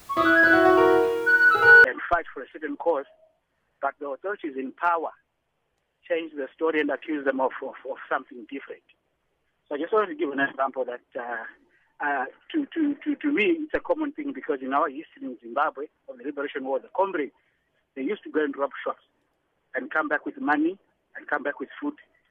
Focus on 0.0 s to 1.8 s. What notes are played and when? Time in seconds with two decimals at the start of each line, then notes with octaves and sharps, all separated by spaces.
0.09 C#6
0.17 E4 D#6
0.25 F#6
0.35 G#6
0.43 E4 F#6
0.53 F#4
0.65 F#4
0.77 A#4
1.26 F#6
1.39 F#6
1.50 E6
1.55 G#4
1.62 A#4 F#6